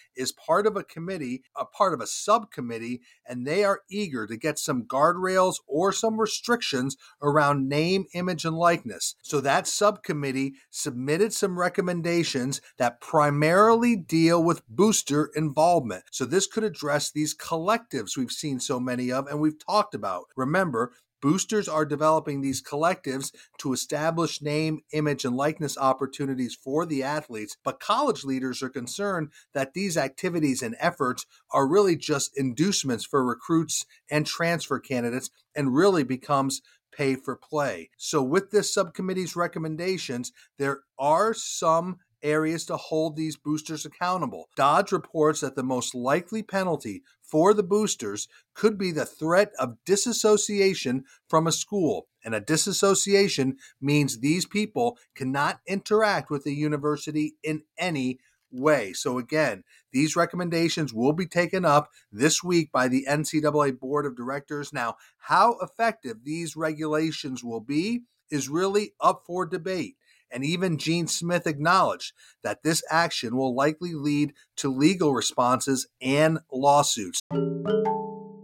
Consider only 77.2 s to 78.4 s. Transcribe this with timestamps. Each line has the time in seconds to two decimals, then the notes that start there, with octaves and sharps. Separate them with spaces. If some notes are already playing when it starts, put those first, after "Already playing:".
77.31 E3 C#4 G4 G#4
77.65 G3 G#4 A4
77.85 G5 A5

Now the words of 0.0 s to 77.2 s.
is part of a committee, a part of a subcommittee, and they are eager to get some guardrails or some restrictions around name, image, and likeness. So that subcommittee submitted some recommendations that primarily deal with booster involvement. So this could address these collectives we've seen so many of and we've talked about. Remember, boosters are developing these collectives to establish name, image, and likeness opportunities for the athletes, but college leaders are concerned that these activities and efforts are really just inducements for recruits and transfer candidates and really becomes pay for play. So, with this subcommittee's recommendations, there are some areas to hold these boosters accountable. Dodd reports that the most likely penalty for the boosters could be the threat of disassociation from a school. And a disassociation means these people cannot interact with the university in any way. So again, these recommendations will be taken up this week by the NCAA Board of Directors. Now, how effective these regulations will be is really up for debate and even Gene Smith acknowledged that this action will likely lead to legal responses and lawsuits.